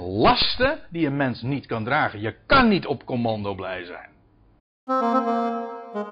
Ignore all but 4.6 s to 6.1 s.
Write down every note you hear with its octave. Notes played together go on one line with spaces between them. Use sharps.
C4
A#3
C4
A#3
G#3